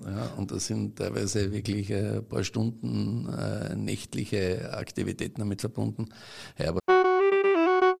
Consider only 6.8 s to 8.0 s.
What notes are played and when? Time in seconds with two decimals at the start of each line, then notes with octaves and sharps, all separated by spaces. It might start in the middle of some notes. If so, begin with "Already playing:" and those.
6.88 F#4
7.04 F#4
7.20 G4
7.31 G4
7.43 G4
7.55 E4
7.67 F#4
7.81 F#4